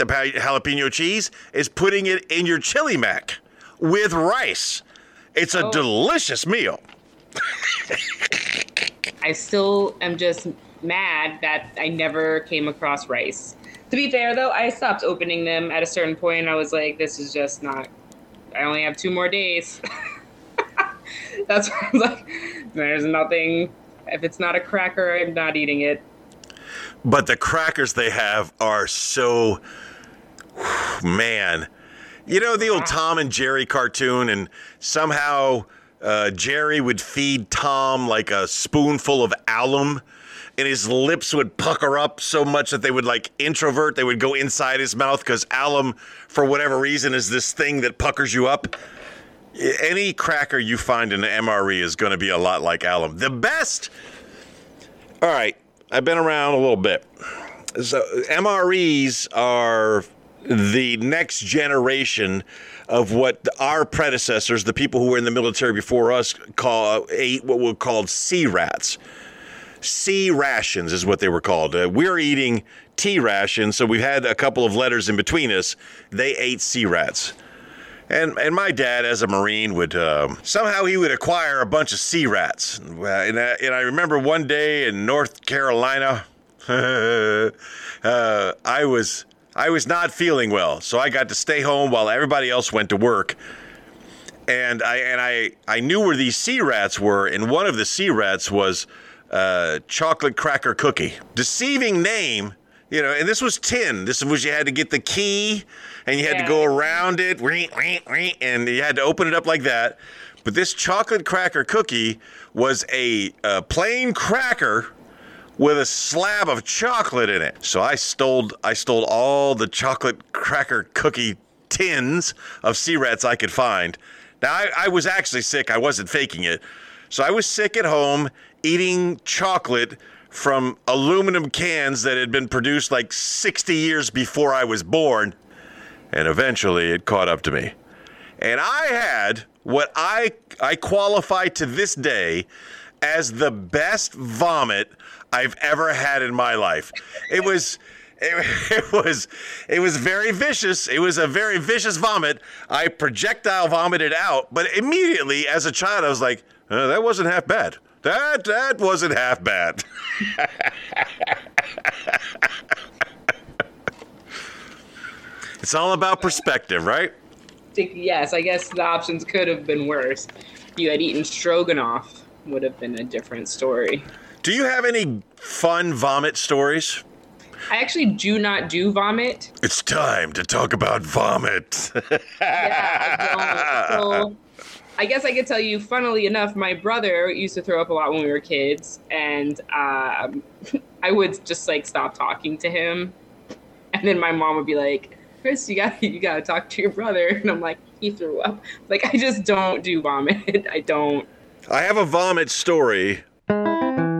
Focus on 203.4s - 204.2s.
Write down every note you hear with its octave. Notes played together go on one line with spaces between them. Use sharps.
G#3
E4
C4
E3